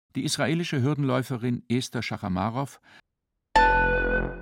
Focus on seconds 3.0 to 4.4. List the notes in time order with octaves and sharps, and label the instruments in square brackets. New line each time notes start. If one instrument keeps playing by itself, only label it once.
[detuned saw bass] F1 [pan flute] B4 [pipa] A5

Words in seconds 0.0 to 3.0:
Die israelische Hürdenläuferin Esther Shachamarov